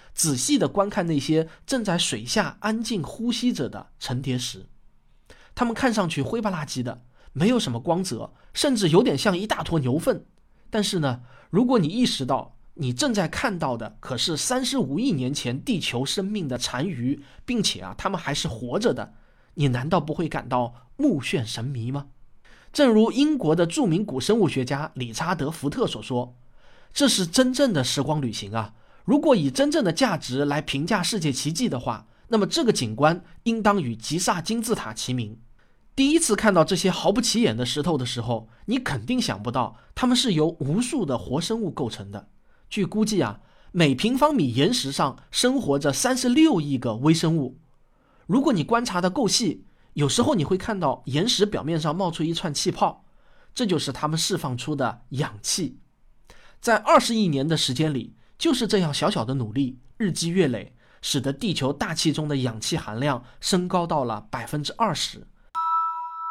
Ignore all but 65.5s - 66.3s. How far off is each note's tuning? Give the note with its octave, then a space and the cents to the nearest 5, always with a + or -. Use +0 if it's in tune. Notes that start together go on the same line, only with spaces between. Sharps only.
B5 -25 E6 +0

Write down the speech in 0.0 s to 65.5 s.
仔细地观看那些正在水下安静呼吸着的层叠石。它们看上去灰不拉几的，没有什么光泽，甚至有点像一大坨牛粪。但是呢，如果你意识到你正在看到的可是三十五亿年前地球生命的残余，并且啊，它们还是活着的，你难道不会感到目眩神迷吗？正如英国的著名古生物学家理查德·福特所说：“这是真正的时光旅行啊！如果以真正的价值来评价世界奇迹的话，那么这个景观应当与吉萨金字塔齐名。第一次看到这些毫不起眼的石头的时候，你肯定想不到它们是由无数的活生物构成的。据估计啊，每平方米岩石上生活着三十六亿个微生物。如果你观察的够细，有时候你会看到岩石表面上冒出一串气泡，这就是它们释放出的氧气。在二十亿年的时间里，就是这样小小的努力，日积月累，使得地球大气中的氧气含量升高到了百分之二十，